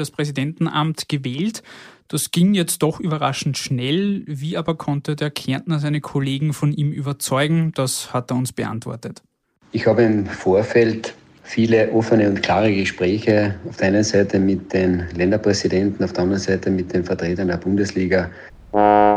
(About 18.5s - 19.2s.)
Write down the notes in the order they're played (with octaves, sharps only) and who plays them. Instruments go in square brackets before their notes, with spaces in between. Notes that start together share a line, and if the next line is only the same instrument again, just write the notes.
[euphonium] G#2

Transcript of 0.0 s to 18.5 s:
das Präsidentenamt gewählt. Das ging jetzt doch überraschend schnell. Wie aber konnte der Kärntner seine Kollegen von ihm überzeugen? Das hat er uns beantwortet. Ich habe im Vorfeld viele offene und klare Gespräche auf der einen Seite mit den Länderpräsidenten, auf der anderen Seite mit den Vertretern der Bundesliga